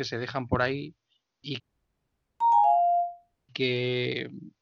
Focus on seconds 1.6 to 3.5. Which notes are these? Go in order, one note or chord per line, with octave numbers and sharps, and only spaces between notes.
A#5
G#5
F5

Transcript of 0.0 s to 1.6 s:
se dejan por ahí y